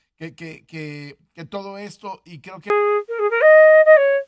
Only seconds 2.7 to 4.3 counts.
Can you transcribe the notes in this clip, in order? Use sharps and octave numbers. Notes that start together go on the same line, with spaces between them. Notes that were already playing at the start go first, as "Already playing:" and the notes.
Already playing: G#4
A#4
G#4
A#4
D#5
D#5
C#5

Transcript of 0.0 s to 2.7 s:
que, que, que, todo esto. Y creo que